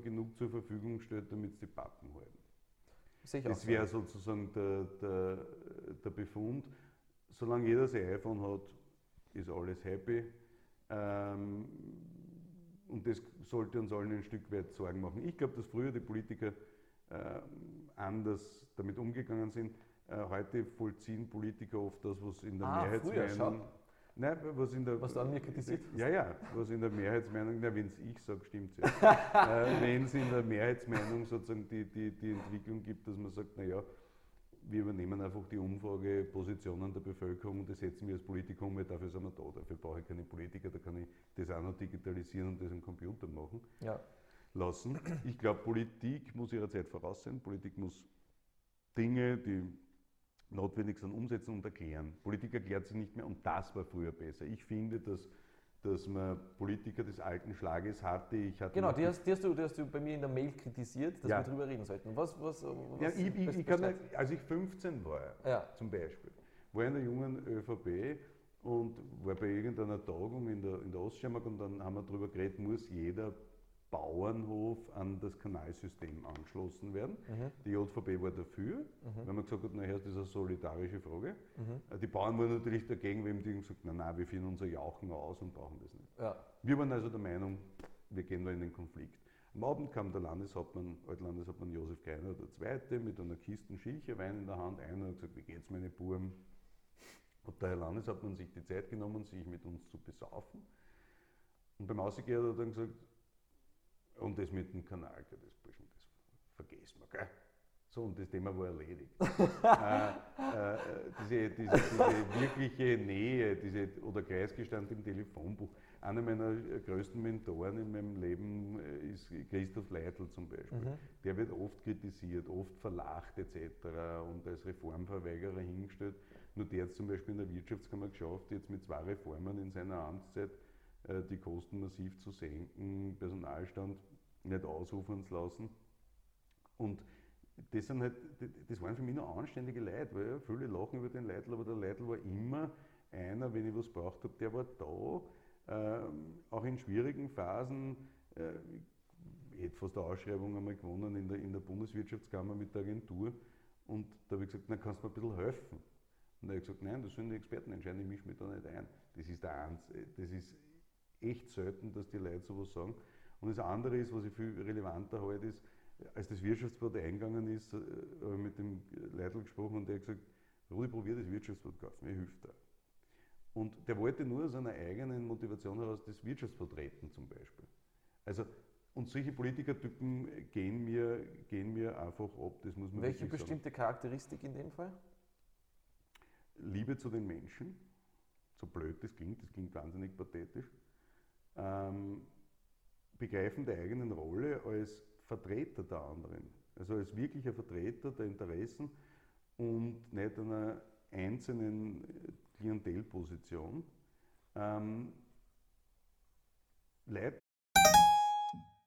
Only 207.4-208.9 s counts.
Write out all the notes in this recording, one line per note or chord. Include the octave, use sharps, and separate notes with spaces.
G5
D#5
G#5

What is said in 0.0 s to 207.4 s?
genug zur Verfügung stellt, damit sie die Pappen halten. Auch Das so. wäre sozusagen der, der, der Befund. solange jeder sein iPhone hat, ist alles happy. Ähm, und das sollte uns allen ein Stück weit Sorgen machen. Ich glaube, dass früher die Politiker äh, anders damit umgegangen sind. Äh, heute vollziehen Politiker oft das, was in der Ah, Mehrheitsmeinung. Nein, was in der. Was du an mir kritisiert hast. Ja, ja, was in der Mehrheitsmeinung, na, wenn es ich sage, stimmt es ja. äh, wenn es in der Mehrheitsmeinung sozusagen die, die, die Entwicklung gibt, dass man sagt, naja, wir übernehmen einfach die Umfragepositionen der Bevölkerung und das setzen wir als Politiker um, weil dafür sind wir da. Dafür brauche ich keine Politiker, da kann ich das auch noch digitalisieren und das am Computer machen Ja. lassen. Ich glaube, Politik muss ihrer Zeit voraus sein. Politik muss Dinge, die notwendig sind, umsetzen und erklären. Politik erklärt sich nicht mehr und das war früher besser. Ich finde, dass, dass man Politiker des alten Schlages hatte. Ich hatte Genau, die hast, die, hast du, die hast du bei mir in der Mail kritisiert, dass Ja. wir darüber reden sollten. Was, was, was Ja, ich, ich, ich kann, als ich 15 war, Ja. zum Beispiel, war ich in der jungen ÖVP und war bei irgendeiner Tagung in der, in der Oststeiermark und dann haben wir darüber geredet, muss jeder Bauernhof an das Kanalsystem angeschlossen werden. Mhm. Die JVP war dafür, weil man gesagt hat, naja, das ist eine solidarische Frage. Mhm. Äh, Die Bauern waren natürlich dagegen, weil die haben gesagt, nein, nein, wir führen unser Jauchen aus und brauchen das nicht. Ja. Wir waren also der Meinung, wir gehen da in den Konflikt. Am Abend kam der Landeshauptmann, Altlandeshauptmann Josef Greiner, der Zweite, mit einer Kiste Schilchewein in der Hand ein und hat gesagt, wie geht's meine Buben? Hat der Herr Landeshauptmann sich die Zeit genommen, sich mit uns zu besaufen. Und beim Ausgehen hat er dann gesagt, und das mit dem Kanal, das, das vergessen wir, gell? So, und das Thema war erledigt. äh, äh, diese, diese, diese wirkliche Nähe, diese, oder Kreisgestand im Telefonbuch. Einer meiner größten Mentoren in meinem Leben äh, ist Christoph Leitl zum Beispiel. Der wird oft kritisiert, oft verlacht etc. und als Reformverweigerer hingestellt. Nur der hat es zum Beispiel in der Wirtschaftskammer geschafft, jetzt mit zwei Reformen in seiner Amtszeit die Kosten massiv zu senken, Personalstand nicht ausufern zu lassen. Und das, sind halt, das waren für mich noch anständige Leute, weil viele lachen über den Leitl, aber der Leitl war immer einer, wenn ich was braucht habe, der war da, ähm, auch in schwierigen Phasen. Äh, ich hätte fast eine Ausschreibung einmal gewonnen in der, in der Bundeswirtschaftskammer mit der Agentur und da habe ich gesagt, na kannst du mir ein bisschen helfen? Und er hat gesagt, nein, das sollen die Experten entscheiden, ich mische mich da nicht ein. Das ist, der Einz das ist echt selten, dass die Leute sowas sagen. Und das andere ist, was ich viel relevanter halte, ist, als das Wirtschaftsblatt eingegangen ist, äh, habe ich mit dem Leitl gesprochen und der hat gesagt, Rudi, probier das Wirtschaftsblatt kaufen, mir hilft da. Und der wollte nur aus einer eigenen Motivation heraus das Wirtschaftsblatt retten zum Beispiel. Also, und solche Politikertypen gehen mir, gehen mir einfach ab, das muss man Welche wirklich sagen. bestimmte Charakteristik in dem Fall? Liebe zu den Menschen, so blöd das klingt, das klingt wahnsinnig pathetisch, ähm, Begreifen der eigenen Rolle als Vertreter der anderen, also als wirklicher Vertreter der Interessen und nicht einer einzelnen äh, Klientelposition. Ähm, Leute,